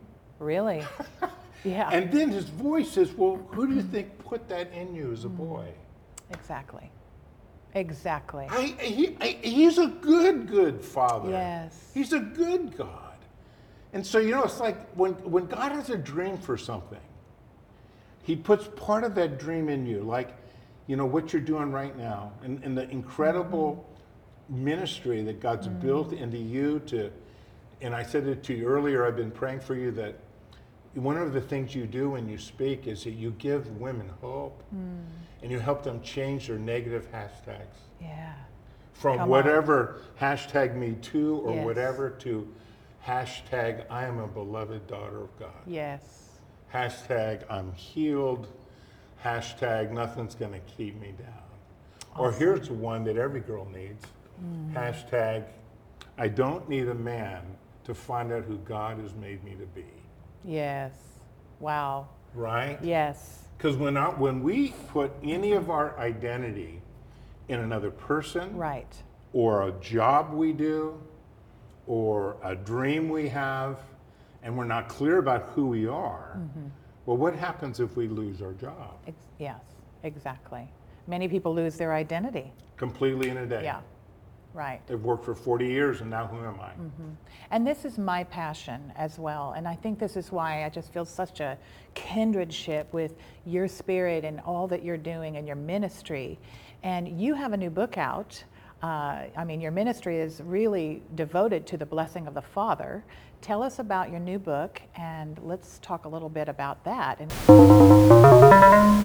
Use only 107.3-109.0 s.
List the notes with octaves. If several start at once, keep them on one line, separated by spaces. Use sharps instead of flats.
G#2
G2
G#2
G2
G#2
A#2
C#3
B2
C#3
G3
G3
G#3